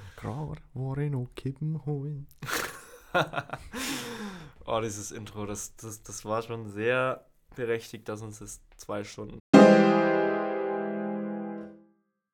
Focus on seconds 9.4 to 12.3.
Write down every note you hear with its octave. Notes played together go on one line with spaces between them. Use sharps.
E3 G3 G#3 G4 C5 D#5